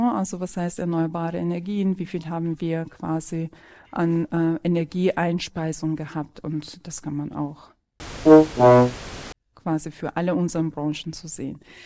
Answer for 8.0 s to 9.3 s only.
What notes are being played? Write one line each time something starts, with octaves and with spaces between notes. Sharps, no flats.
D#3
B2